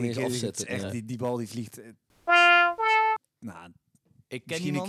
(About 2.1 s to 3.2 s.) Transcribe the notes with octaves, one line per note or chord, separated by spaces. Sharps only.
F4
A4